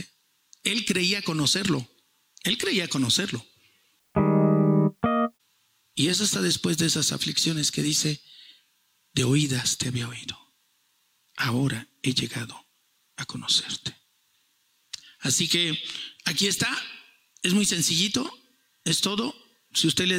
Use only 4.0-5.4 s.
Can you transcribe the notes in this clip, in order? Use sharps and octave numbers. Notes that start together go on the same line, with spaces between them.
D#3 G3 G#3
A#3 D#5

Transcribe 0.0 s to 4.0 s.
¿eh? Él creía conocerlo, él creía conocerlo.